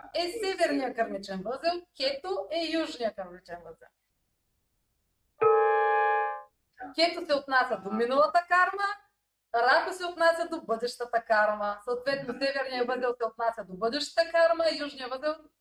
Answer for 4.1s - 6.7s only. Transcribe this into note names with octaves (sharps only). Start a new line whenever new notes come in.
A4 A#4 C5 D5 G#5